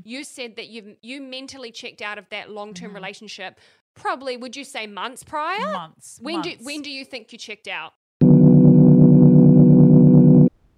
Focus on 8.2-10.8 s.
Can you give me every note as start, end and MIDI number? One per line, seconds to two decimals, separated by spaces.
8.21 10.47 50
8.21 10.47 51
8.21 10.47 54
8.21 10.47 59